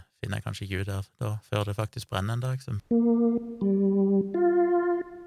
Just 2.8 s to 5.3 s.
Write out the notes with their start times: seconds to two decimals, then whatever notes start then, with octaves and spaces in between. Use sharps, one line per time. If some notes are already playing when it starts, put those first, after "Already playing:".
2.91 A#3
3.61 G3
4.34 F4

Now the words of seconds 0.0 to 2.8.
finner jeg kanskje ikke ut av da, før det faktisk brenner en dag, så vi